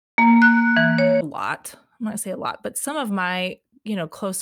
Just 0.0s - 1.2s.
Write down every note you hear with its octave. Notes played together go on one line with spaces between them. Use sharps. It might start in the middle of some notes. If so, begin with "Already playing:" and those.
A#3
F#6
E3
C#5